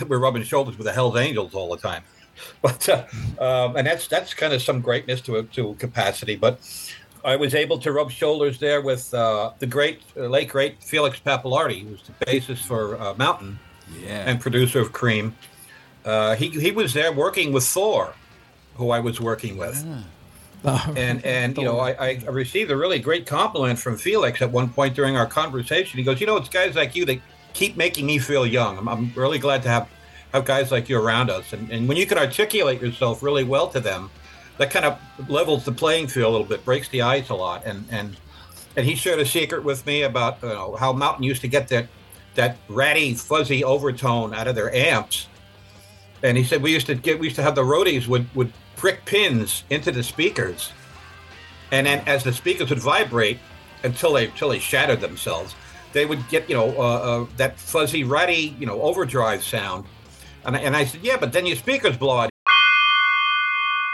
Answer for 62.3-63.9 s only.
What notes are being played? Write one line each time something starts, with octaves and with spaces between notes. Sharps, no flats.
C#6 D6 F#6 C7 D#7 G7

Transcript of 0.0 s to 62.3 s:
We're rubbing shoulders with the Hell's Angels all the time. But uh, um, and that's that's kind of some greatness to a, to capacity. But I was able to rub shoulders there with uh, the great uh, late great Felix Pappalardi, who was the bassist for uh, Mountain yeah. and producer of Cream. Uh, he he was there working with Thor, who I was working with. Yeah. And and you know I, I, received a really great compliment from Felix at one point during our conversation. He goes, you know, it's guys like you that keep making me feel young. I'm, I'm really glad to have have guys like you around us. And, and when you can articulate yourself really well to them, that kind of levels the playing field a little bit, breaks the ice a lot. And and and he shared a secret with me about you know, how Mountain used to get that that ratty, fuzzy overtone out of their amps. And he said we used to get we used to have the roadies would would prick pins into the speakers, and then as the speakers would vibrate until they until they shattered themselves, they would get you know uh, uh, that fuzzy, ratty, you know, overdrive sound. And I, and I said, yeah, but then your speakers blow out.